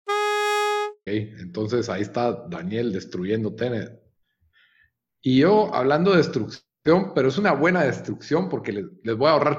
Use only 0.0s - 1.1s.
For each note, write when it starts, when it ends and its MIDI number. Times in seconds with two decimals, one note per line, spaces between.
0.09 0.86 68